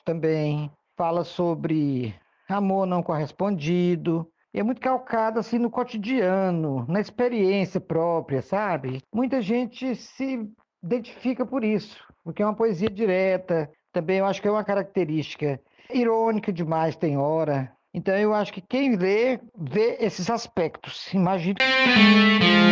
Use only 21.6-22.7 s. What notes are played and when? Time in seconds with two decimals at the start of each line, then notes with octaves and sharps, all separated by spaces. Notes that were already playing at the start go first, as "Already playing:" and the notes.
Already playing: C4
21.87 B3
21.96 G#3 A3
22.41 F3 G#3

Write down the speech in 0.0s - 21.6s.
também, fala sobre amor não correspondido, é muito calcado assim no cotidiano, na experiência própria, sabe? Muita gente se identifica por isso, porque é uma poesia direta, também eu acho que é uma característica irônica demais tem hora. Então eu acho que quem lê vê esses aspectos, imagino